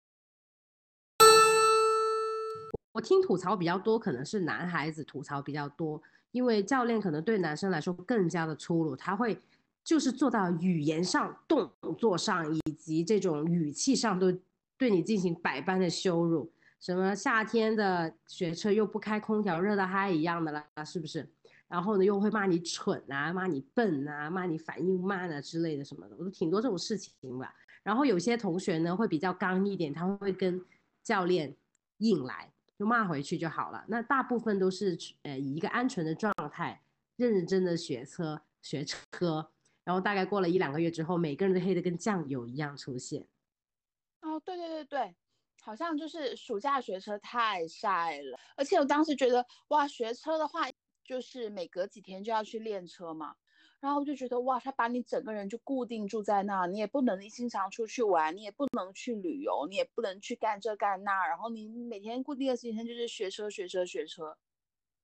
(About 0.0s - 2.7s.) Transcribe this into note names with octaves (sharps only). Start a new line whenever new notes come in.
A4